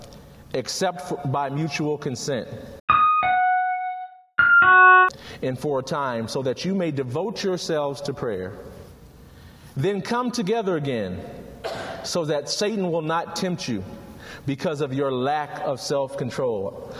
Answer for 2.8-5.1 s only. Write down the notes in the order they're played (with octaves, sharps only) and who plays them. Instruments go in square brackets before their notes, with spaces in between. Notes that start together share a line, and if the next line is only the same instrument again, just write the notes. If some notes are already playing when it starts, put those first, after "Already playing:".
[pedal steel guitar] D#6
F#5
F6
F#4